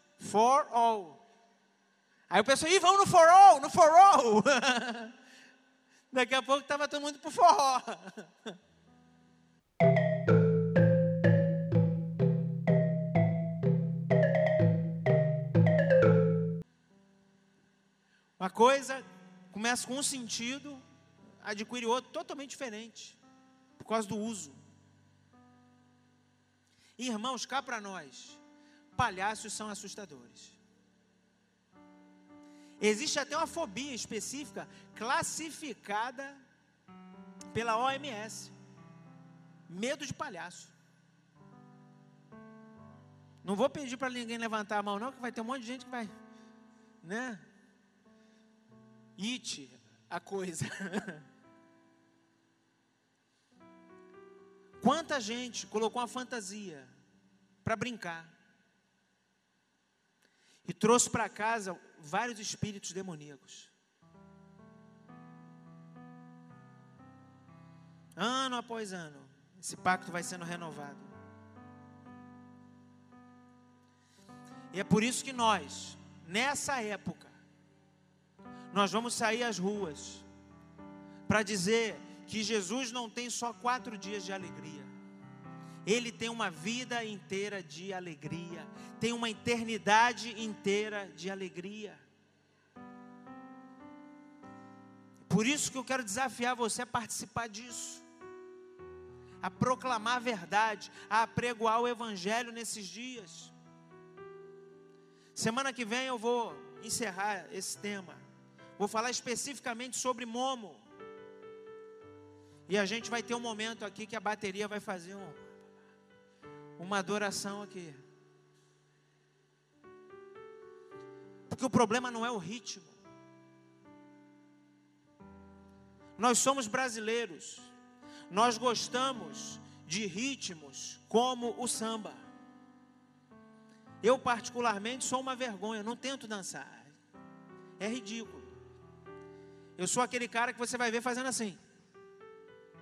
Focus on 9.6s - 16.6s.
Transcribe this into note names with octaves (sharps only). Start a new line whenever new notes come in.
C3 E3 E5
D#5
A2 E3 A4
A2 E3 C5
A2 E3 C#5
A2 E3
C3 E3
C3 E3 D#5
A2 E3 E5
C3 E3
C3 E3 D#5
C#5
D#5
D#5
A2 E3
C3 D#3 D#5
A2 E3
D#5
C#5
C5
A2 E3 A4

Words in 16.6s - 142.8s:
Uma coisa começa com um sentido, adquire outro totalmente diferente, por causa do uso. Irmãos, cá para nós palhaços são assustadores. Existe até uma fobia específica classificada pela OMS. Medo de palhaço. Não vou pedir para ninguém levantar a mão, não, que vai ter um monte de gente que vai, né? It a coisa. Quanta gente colocou uma fantasia para brincar e trouxe para casa vários espíritos demoníacos. Ano após ano, esse pacto vai sendo renovado. E é por isso que nós, nessa época, nós vamos sair às ruas para dizer que Jesus não tem só quatro dias de alegria. Ele tem uma vida inteira de alegria, tem uma eternidade inteira de alegria. Por isso que eu quero desafiar você a participar disso, a proclamar a verdade, a apregoar o Evangelho nesses dias. Semana que vem eu vou encerrar esse tema. Vou falar especificamente sobre Momo. E a gente vai ter um momento aqui que a bateria vai fazer um, uma adoração aqui. Porque o problema não é o ritmo. Nós somos brasileiros. Nós gostamos de ritmos como o samba. Eu, particularmente, sou uma vergonha, não tento dançar. É ridículo. Eu sou aquele cara que você vai ver fazendo assim.